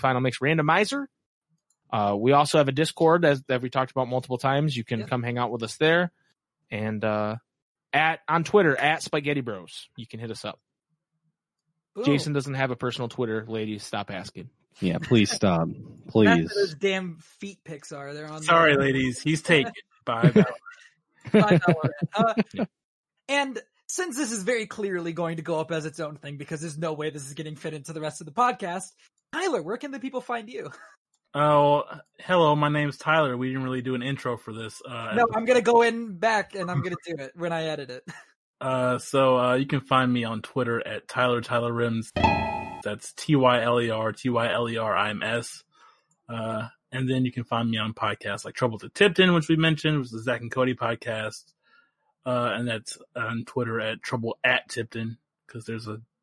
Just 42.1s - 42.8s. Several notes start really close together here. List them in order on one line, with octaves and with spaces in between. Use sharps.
D#5 E5 A5 G#5